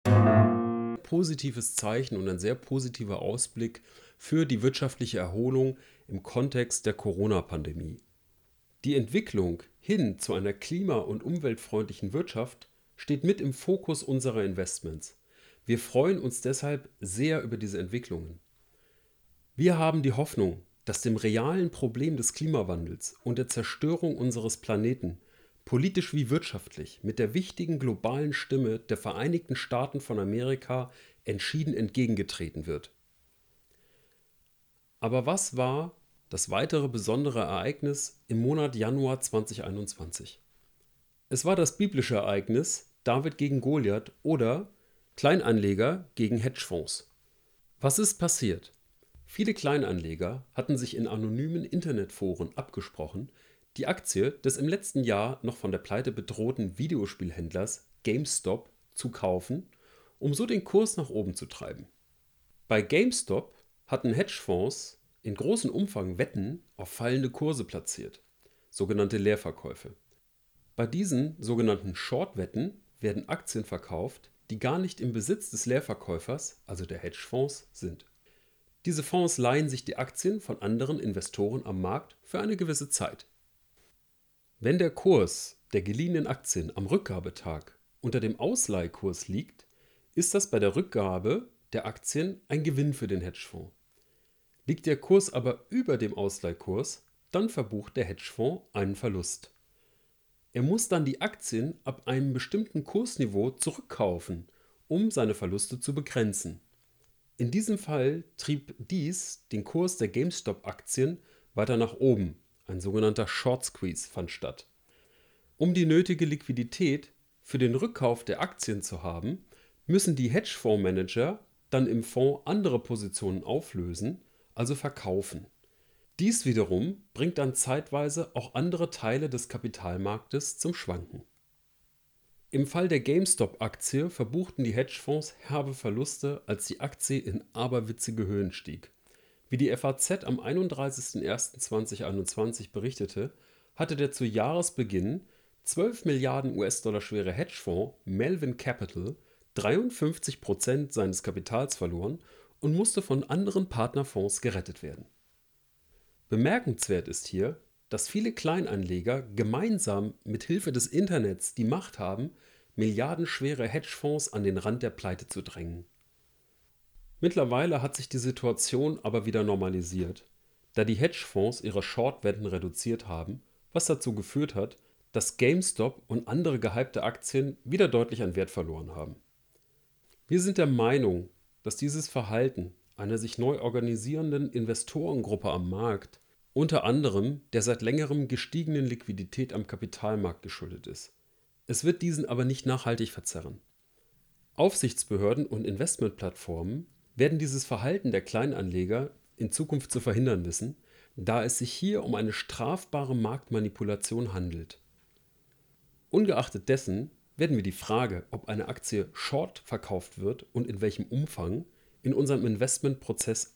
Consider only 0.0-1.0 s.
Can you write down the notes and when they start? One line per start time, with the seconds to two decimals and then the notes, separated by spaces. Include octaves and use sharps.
0.05 G#2 B2
0.15 A#2
0.26 A2
0.36 A#2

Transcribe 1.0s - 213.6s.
positives Zeichen und ein sehr positiver Ausblick für die wirtschaftliche Erholung im Kontext der Corona-Pandemie. Die Entwicklung hin zu einer klima- und umweltfreundlichen Wirtschaft steht mit im Fokus unserer Investments. Wir freuen uns deshalb sehr über diese Entwicklungen. Wir haben die Hoffnung, dass dem realen Problem des Klimawandels und der Zerstörung unseres Planeten politisch wie wirtschaftlich mit der wichtigen globalen Stimme der Vereinigten Staaten von Amerika entschieden entgegengetreten wird. Aber was war das weitere besondere Ereignis im Monat Januar 2021? Es war das biblische Ereignis David gegen Goliath oder Kleinanleger gegen Hedgefonds. Was ist passiert? Viele Kleinanleger hatten sich in anonymen Internetforen abgesprochen, die Aktie des im letzten Jahr noch von der Pleite bedrohten Videospielhändlers GameStop zu kaufen, um so den Kurs nach oben zu treiben. Bei GameStop hatten Hedgefonds in großem Umfang Wetten auf fallende Kurse platziert, sogenannte Leerverkäufe. Bei diesen sogenannten Short-Wetten werden Aktien verkauft, die gar nicht im Besitz des Leerverkäufers, also der Hedgefonds, sind. Diese Fonds leihen sich die Aktien von anderen Investoren am Markt für eine gewisse Zeit. Wenn der Kurs der geliehenen Aktien am Rückgabetag unter dem Ausleihkurs liegt, ist das bei der Rückgabe der Aktien ein Gewinn für den Hedgefonds. Liegt der Kurs aber über dem Ausleihkurs, dann verbucht der Hedgefonds einen Verlust. Er muss dann die Aktien ab einem bestimmten Kursniveau zurückkaufen, um seine Verluste zu begrenzen. In diesem Fall trieb dies den Kurs der GameStop-Aktien weiter nach oben, ein sogenannter Short Squeeze fand statt. Um die nötige Liquidität für den Rückkauf der Aktien zu haben, müssen die Hedgefondsmanager dann im Fonds andere Positionen auflösen, also verkaufen. Dies wiederum bringt dann zeitweise auch andere Teile des Kapitalmarktes zum Schwanken. Im Fall der GameStop-Aktie verbuchten die Hedgefonds herbe Verluste, als die Aktie in aberwitzige Höhen stieg. Wie die FAZ am 31.01.2021 berichtete, hatte der zu Jahresbeginn 12 Milliarden US-Dollar schwere Hedgefonds Melvin Capital 53 Prozent seines Kapitals verloren und musste von anderen Partnerfonds gerettet werden. Bemerkenswert ist hier, dass viele Kleinanleger gemeinsam mit Hilfe des Internets die Macht haben, milliardenschwere Hedgefonds an den Rand der Pleite zu drängen. Mittlerweile hat sich die Situation aber wieder normalisiert, da die Hedgefonds ihre Shortwetten reduziert haben, was dazu geführt hat, dass GameStop und andere gehypte Aktien wieder deutlich an Wert verloren haben. Wir sind der Meinung, dass dieses Verhalten einer sich neu organisierenden Investorengruppe am Markt unter anderem der seit längerem gestiegenen Liquidität am Kapitalmarkt geschuldet ist. Es wird diesen aber nicht nachhaltig verzerren. Aufsichtsbehörden und Investmentplattformen werden dieses Verhalten der Kleinanleger in Zukunft zu verhindern wissen, da es sich hier um eine strafbare Marktmanipulation handelt. Ungeachtet dessen werden wir die Frage, ob eine Aktie short verkauft wird und in welchem Umfang, in unserem Investmentprozess